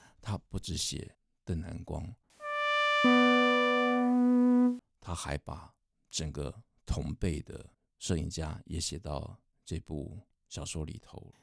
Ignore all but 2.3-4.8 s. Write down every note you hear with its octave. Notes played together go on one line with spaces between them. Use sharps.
D5
B3